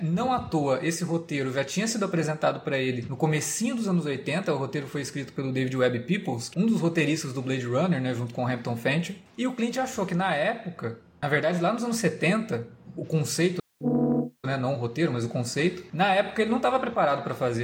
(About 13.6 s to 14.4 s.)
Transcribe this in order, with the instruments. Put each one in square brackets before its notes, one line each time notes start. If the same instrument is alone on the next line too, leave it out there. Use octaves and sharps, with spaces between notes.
[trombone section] D3 A#3 B3 E4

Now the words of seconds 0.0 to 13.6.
Não à toa esse roteiro já tinha sido apresentado para ele no comecinho dos anos 80. O roteiro foi escrito pelo David Webb Peoples, um dos roteiristas do Blade Runner, né, junto com Hampton Fancher. E o Clint achou que na época na verdade, lá nos anos 70, o conceito,